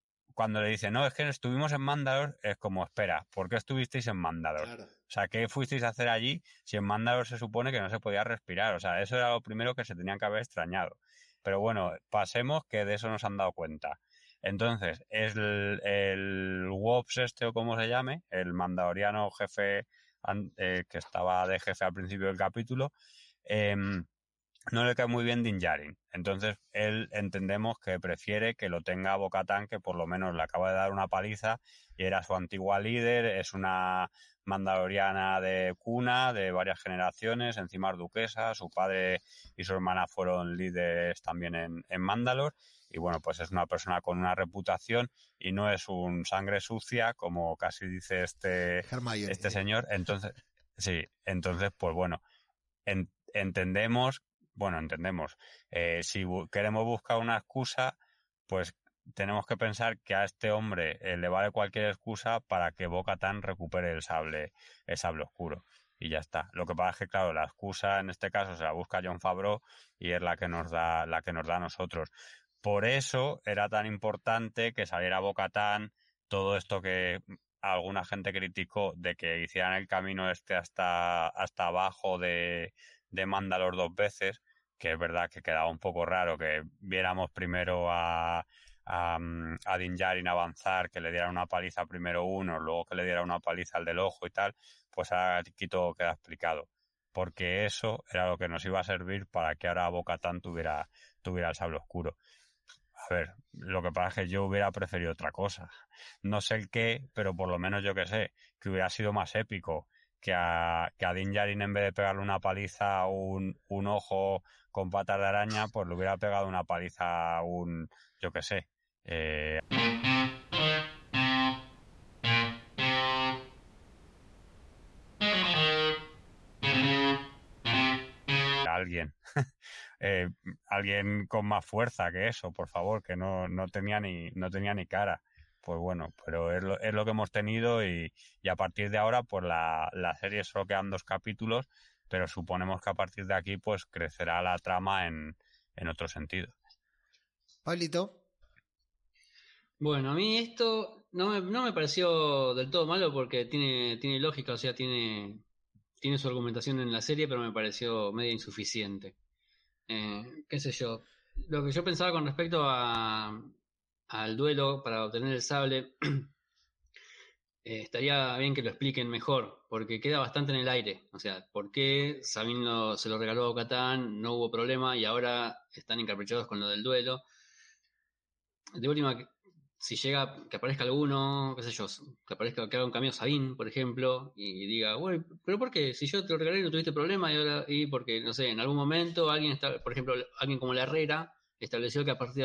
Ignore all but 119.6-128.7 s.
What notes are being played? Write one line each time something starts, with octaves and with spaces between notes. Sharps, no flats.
C3
A#2
C3
F3
D#3
C3
A#2
C3
G#3
F#3
F3
D#3
C#3
C3
C#3
A#2
C3
C#3